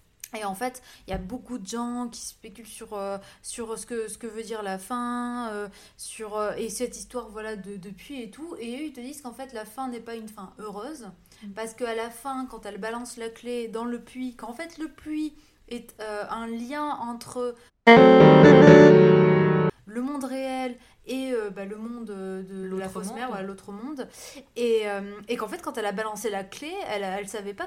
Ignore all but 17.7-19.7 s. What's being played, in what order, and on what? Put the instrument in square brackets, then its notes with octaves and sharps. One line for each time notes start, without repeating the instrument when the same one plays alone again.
[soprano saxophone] A#3
[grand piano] F#3 A3 [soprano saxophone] C4
[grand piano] D#3 G3
[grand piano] F#3 A3 [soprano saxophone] D4
[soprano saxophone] C4
D4
[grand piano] F#3 A3